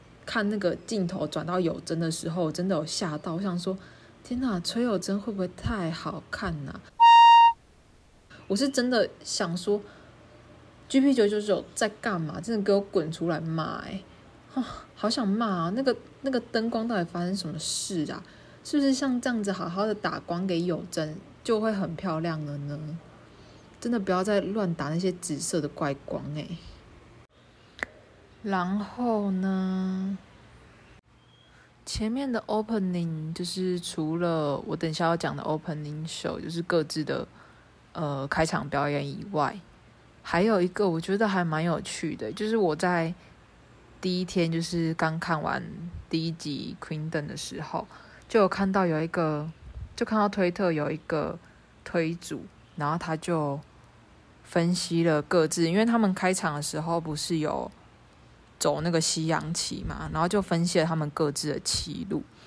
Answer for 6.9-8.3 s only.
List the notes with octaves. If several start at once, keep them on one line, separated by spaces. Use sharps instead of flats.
A#5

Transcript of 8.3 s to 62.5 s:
我是真的想说。GP 九九九在干嘛？真的给我滚出来骂！哎，好想骂啊！那个那个灯光到底发生什么事啊？是不是像这样子好好的打光给有真就会很漂亮了呢？真的不要再乱打那些紫色的怪光哎！然后呢，前面的 opening 就是除了我等下要讲的 opening show，就是各自的 呃开场表演以外。还有一个我觉得还蛮有趣的，就是我在第一天就是刚看完 第一集《Queendom》的时候，就有看到有一个，就看到推特有一个推主，然后他就分析了各自，因为他们开场的时候不是有走那个西洋棋嘛，然后就分析了他们各自的棋路。